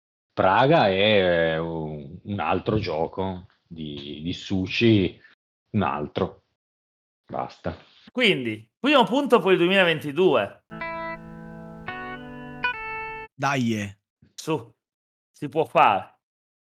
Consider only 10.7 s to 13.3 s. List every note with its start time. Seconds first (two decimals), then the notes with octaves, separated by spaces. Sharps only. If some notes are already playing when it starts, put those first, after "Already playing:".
Already playing: E3 A3
10.81 E4
11.88 D3 B3 F#4
12.64 B4
12.74 A4